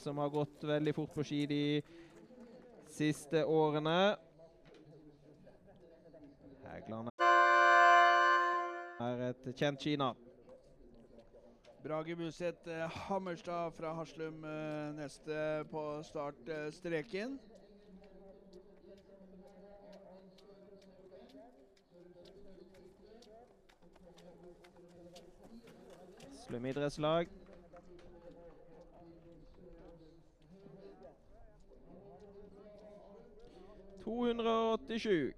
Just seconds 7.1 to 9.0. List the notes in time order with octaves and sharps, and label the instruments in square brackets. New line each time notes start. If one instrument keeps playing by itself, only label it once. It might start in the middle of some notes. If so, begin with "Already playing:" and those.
[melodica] F4 [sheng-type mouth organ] C5 D5 F#6